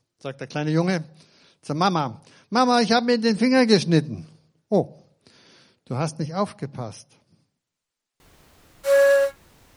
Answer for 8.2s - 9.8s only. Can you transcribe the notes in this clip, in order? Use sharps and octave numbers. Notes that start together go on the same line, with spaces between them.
C#5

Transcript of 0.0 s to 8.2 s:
sagt der kleine Junge zur Mama, Mama, ich habe mir den Finger geschnitten. Oh, du hast nicht aufgepasst.